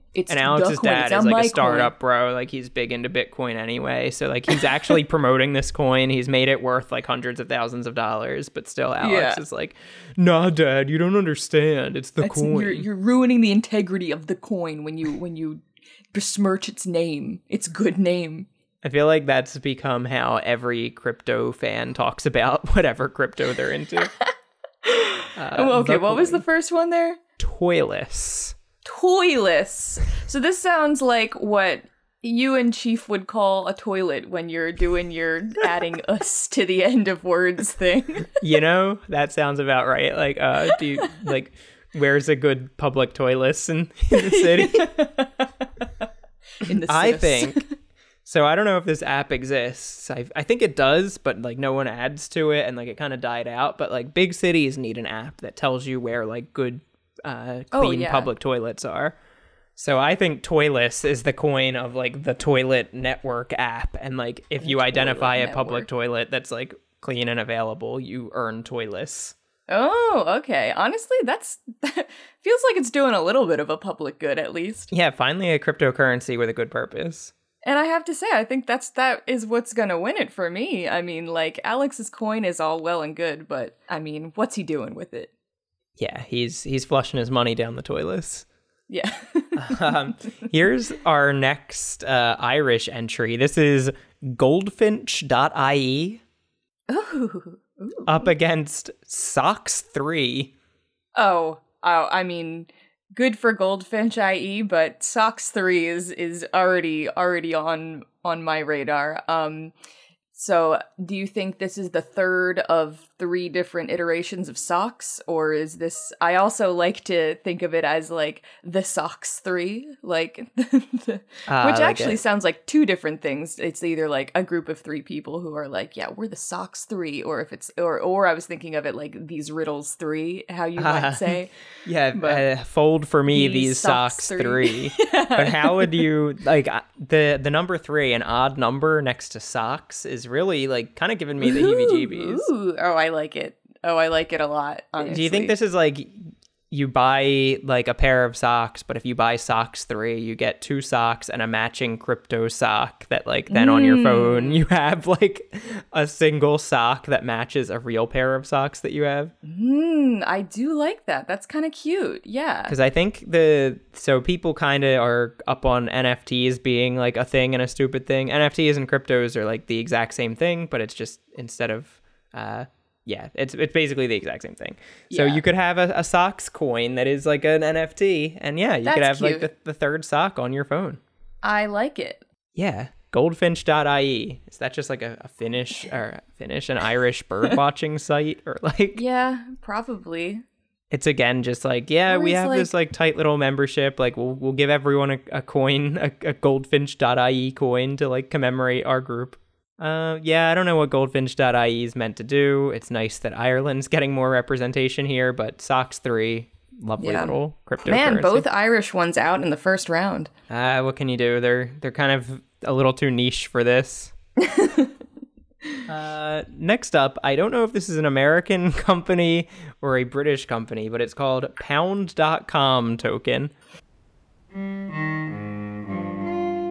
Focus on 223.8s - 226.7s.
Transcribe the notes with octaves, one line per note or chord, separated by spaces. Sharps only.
G3
D#3
G#2
G2 F3
F4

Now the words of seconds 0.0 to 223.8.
It's And Alex's coin. dad is like coin." a startup bro. Like he's big into Bitcoin anyway. So like he's actually promoting this coin. He's made it worth like hundreds of thousands of dollars. But still, Alex Yeah. is like, Nah, Dad, you don't understand. It's the It's- coin. You're, you're ruining the integrity of the coin when you when you besmirch its name, its good name. I feel like that's become how every crypto fan talks about whatever crypto they're into. Uh, Oh, okay, what was the first one there? Toyless. Toyless. So this sounds like what you and Chief would call a toilet when you're doing your adding us to the end of words thing. You know, that sounds about right. Like, uh, do you, like, where's a good public toilet in, in the city? In the city. I think so. I don't know if this app exists. I, I think it does, but like no one adds to it, and like it kind of died out. But like big cities need an app that tells you where like good, uh, Oh, clean yeah. public toilets are. So I think Toyless is the coin of like the toilet network app, and like if you identify a public toilet that's like clean and available, you earn Toyless. Oh, okay. Honestly, that's feels like it's doing a little bit of a public good at least. Yeah, finally a cryptocurrency with a good purpose. And I have to say, I think that's that is what's gonna win it for me. I mean, like Alex's coin is all well and good, but I mean, what's he doing with it? Yeah, he's he's flushing his money down the toilets. Yeah. um, here's our next uh, Irish entry. This is goldfinch.ie Ooh. up against Socks 3. Oh, oh, I mean, good for Goldfinch IE, but Socks 3 is is already already on on my radar. Um so do you think this is the third of three different iterations of socks or is this I also like to think of it as like the socks 3 like the, Ah, which like actually it. sounds like two different things it's either like a group of three people who are like yeah we're the socks 3 or if it's or or I was thinking of it like these riddles 3 how you might say Yeah, But uh, fold for me these these, socks socks, three. 3. but how would you like uh, the the number 3 an odd number next to socks is really like kind of giving me the heebie-jeebies. Oh, I like it. Oh, I like it a lot. Do you think this is like you buy like a pair of socks, but if you buy socks three, you get two socks and a matching crypto sock that like then on your phone you have like a single sock that matches a real pair of socks that you have. Hmm, I do like that. That's kind of cute. Yeah. Because I think the so people kind of are up on NFTs being like a thing and a stupid thing. NFTs and cryptos are like the exact same thing, but it's just instead of uh yeah, it's it's basically the exact same thing. So Yeah. you could have a, a socks coin that is like an NFT, and yeah, you could have That's like the, the third sock on your phone. I like it. Yeah. Goldfinch.ie. Is that just like a, a Finnish or Finnish, an Irish bird watching site? Or like Yeah, probably. it's again just like, yeah, Or we have this like tight little membership. Like we'll we'll give everyone a, a coin, a, a goldfinch.ie coin to like commemorate our group. Uh yeah, I don't know what goldfinch.ie is meant to do. It's nice that Ireland's getting more representation here, but Socks 3, lovely Yeah. little cryptocurrency. Man, both Irish ones out in the first round. Uh, what can you do? They're they're kind of a little too niche for this. uh, next up, I don't know if this is an American company or a British company, but it's called Pound.com token.